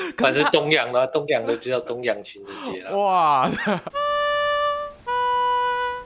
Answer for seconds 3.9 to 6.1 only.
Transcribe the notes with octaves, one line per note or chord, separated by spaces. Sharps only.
D5
B4